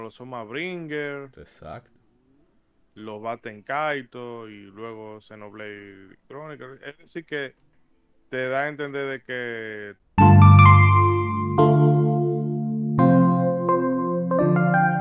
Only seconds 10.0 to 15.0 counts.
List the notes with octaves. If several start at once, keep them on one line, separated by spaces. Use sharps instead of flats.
G2 D3 A3 F4 A5
D6
D6
C6
D3 A3 F4
C3 F3 C4 F4 C5
C5
C5
D3 F3 D4 D5
F5
G5